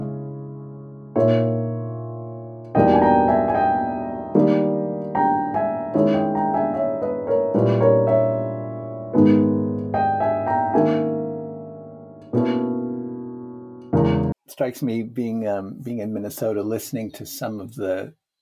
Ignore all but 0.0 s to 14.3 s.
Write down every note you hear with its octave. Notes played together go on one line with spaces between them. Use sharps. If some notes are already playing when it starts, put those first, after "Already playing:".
Already playing: C#3 G#3 C#4 E4
A#2 A#3 D#4 C#5 E5
E2 B2 G3 A#3 D#4 D#5 G5
G#5
G5 A#5
E5 G#5
G#5
D#5 G5
D#3 G3 A#3
G5 A#5
E5 G#5
D#3 G#3 C#4 E4 C#5 E5
D#5 G5
G5 A#5
E5 G#5
C#5 E5
B4 D#5
A#4 C#5
A#2 G3 C#4 E4 B4
A#4 C#5
C#5 E5
G#2 D#3 G#3 B3
D#5 G5
E5 G#5
G5 A#5
D#3 A#3 C#4 E5 G#5
B2 A#3 C#4 E4 B4
E2 C#3 G#3 A#4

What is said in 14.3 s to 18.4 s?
It strikes me being um, being in Minnesota, listening to some of the